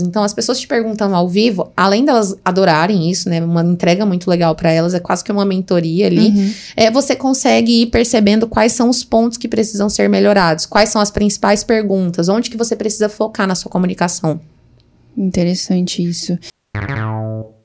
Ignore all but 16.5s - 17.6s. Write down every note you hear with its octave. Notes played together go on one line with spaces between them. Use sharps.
G#2
G2
C#3
A2